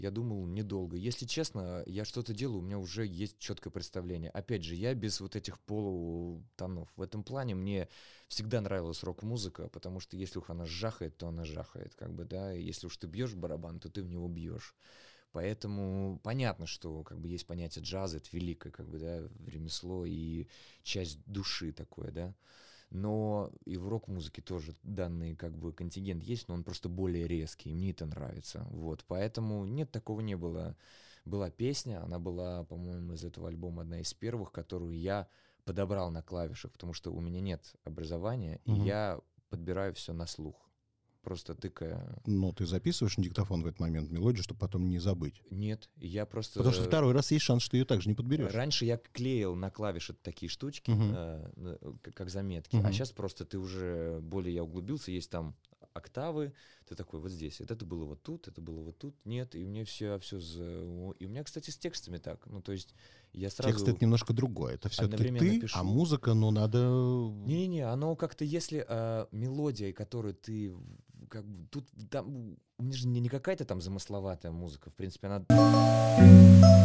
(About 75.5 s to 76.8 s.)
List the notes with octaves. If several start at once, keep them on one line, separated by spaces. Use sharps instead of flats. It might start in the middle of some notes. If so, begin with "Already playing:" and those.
Already playing: A#2 A#3 D4 E5 G5
C#5
C#5
G2 F#3 B3
E5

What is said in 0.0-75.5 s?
Я думал недолго. Если честно, я что-то делаю, у меня уже есть четкое представление. Опять же, я без вот этих полутонов. В этом плане мне всегда нравилась рок-музыка, потому что если уж она жахает, то она жахает, как бы, да. И если уж ты бьешь барабан, то ты в него бьешь. Поэтому понятно, что как бы есть понятие джаза, это великое, как бы, да, ремесло и часть души такое, да. Но и в рок-музыке тоже данный как бы контингент есть, но он просто более резкий, и мне это нравится. Вот, поэтому нет, такого не было. Была песня, она была, по-моему, из этого альбома одна из первых, которую я подобрал на клавишах, потому что у меня нет образования, Мгм. и я подбираю все на слух. Просто тыкая. Ну, ты записываешь на диктофон в этот момент мелодию, чтобы потом не забыть. Нет, я просто... Потому что второй раз есть шанс, что ее также не подберешь. Раньше я клеил на клавиши такие штучки, Мгм. э, э, как заметки, Мгм. а сейчас просто ты уже более я углубился, есть там октавы, ты такой вот здесь, вот это было вот тут, это было вот тут, нет, и меня все, все, и у меня, кстати, с текстами так, ну то есть я сразу... Текст это немножко другое. Это все-таки ты, пишу. а музыка, ну, надо... Не-не-не, оно как-то, если э, мелодия, которую ты, как тут, там, у меня же не, не какая-то там замысловатая музыка, в принципе, она